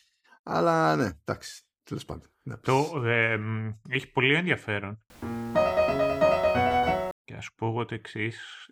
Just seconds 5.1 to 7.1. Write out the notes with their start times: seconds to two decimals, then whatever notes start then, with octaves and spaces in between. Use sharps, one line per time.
5.22 A#2
5.55 F#3 D#5
5.66 E5
5.77 D#5
5.88 C#3 E5
5.99 D#5
6.10 E5
6.21 F#3 D#5
6.32 E5
6.43 D#5
6.54 B2 F#5
6.66 E5
6.71 F#5
6.83 F#5
6.87 F#3 E5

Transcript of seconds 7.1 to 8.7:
Και ας πω εγώ το εξής.